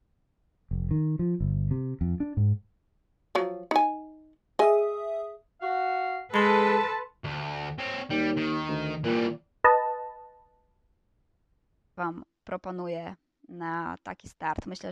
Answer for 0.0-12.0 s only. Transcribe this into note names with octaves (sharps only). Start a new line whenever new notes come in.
F1
D#3
F3
G1
C3
F2
D4
G#2
F3 F#3
D#4 G#5
G#4 D#5 E5 G#5 D#6
F#4 F5
G#3 A4 B4 A5 B5 C6
D2
C4 C#5
D#2 G3
D#3
D2
A#2 E3 G3
B4 D#5 A5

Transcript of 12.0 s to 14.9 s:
Wam proponuję na taki start. Myślę,